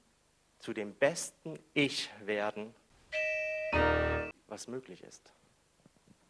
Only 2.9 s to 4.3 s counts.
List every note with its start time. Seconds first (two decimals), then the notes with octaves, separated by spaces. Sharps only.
3.13 D#5 B6 D7 E7
3.72 D#1 A#3 D#4 D5 A#5 C#6 D#7